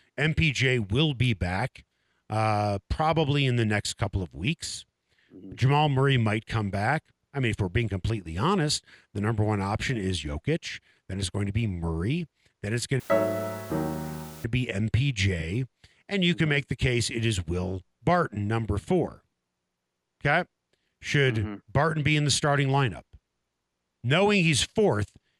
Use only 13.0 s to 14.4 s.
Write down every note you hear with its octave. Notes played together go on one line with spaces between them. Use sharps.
G#2 F#3 A3 C#5 E5
D#2 D#3 F#3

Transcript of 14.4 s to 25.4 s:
to be MPJ. And you can make the case it is Will Barton, number four. Okay. Should Mhm. Barton be in the starting lineup? Knowing he's fourth